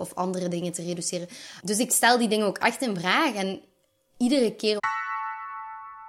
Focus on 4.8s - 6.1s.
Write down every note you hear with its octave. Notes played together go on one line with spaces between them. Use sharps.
A5 C#6 E6 F#6 A#6 B6